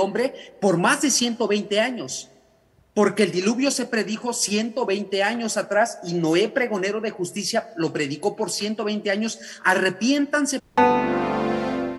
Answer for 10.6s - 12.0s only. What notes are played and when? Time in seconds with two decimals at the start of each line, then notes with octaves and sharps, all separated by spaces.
10.77 D2 G2 A3 B3 C4 F4 A5